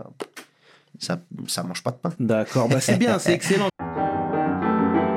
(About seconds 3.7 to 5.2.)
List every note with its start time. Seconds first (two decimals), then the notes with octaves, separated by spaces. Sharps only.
3.79 E2
3.96 D#3 G3
4.13 E2
4.29 D#3 G3
4.46 F#2
4.62 E3 A3 E4 G4
4.78 F#2
4.94 E3 A3 E4 G4